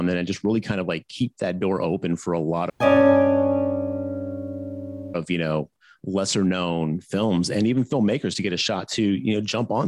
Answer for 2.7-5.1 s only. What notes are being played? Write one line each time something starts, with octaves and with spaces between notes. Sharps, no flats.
G2 C#4 D5 D#5 G#5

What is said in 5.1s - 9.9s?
of, you know, lesser known films and even filmmakers to get a shot to, you know, jump on